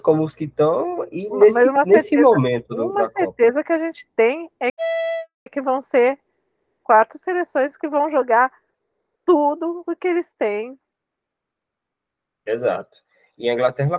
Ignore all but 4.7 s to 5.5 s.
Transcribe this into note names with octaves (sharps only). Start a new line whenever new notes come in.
E5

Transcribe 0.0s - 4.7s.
como os que estão e nesse, nesse certeza, momento do Uma certeza que a gente tem é